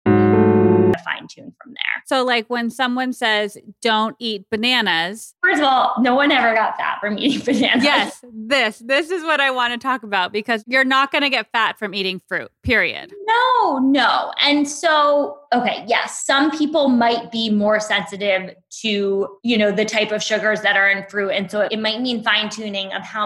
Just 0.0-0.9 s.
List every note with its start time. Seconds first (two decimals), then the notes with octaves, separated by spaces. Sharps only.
0.06 G#2 F#3
0.33 A3
0.61 F3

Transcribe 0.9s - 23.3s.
of fine tune from there. So like when someone says don't eat bananas first of all no one ever got fat from eating bananas. Yes this this is what i want to talk about because you're not going to get fat from eating fruit period. No no. And so okay yes some people might be more sensitive to you know the type of sugars that are in fruit and so it might mean fine tuning of how